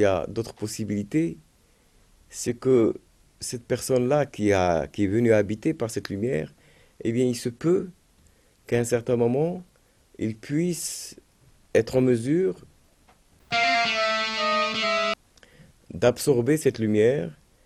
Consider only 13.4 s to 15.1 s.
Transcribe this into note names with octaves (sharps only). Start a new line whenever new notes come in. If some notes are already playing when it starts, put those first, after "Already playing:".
A#3 F5
C4
A#3
A3
E5
D#5
A3
G#3 E5